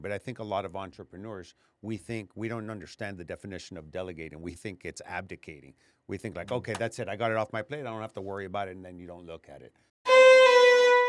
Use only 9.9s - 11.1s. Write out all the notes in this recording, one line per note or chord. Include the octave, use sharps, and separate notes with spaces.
C5
B4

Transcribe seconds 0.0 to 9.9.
But I think a lot of entrepreneurs, we think we don't understand the definition of delegating. We think it's abdicating. We think like, mm-hmm. okay, that's it. I got it off my plate. I don't have to worry about it, and then you don't look at it.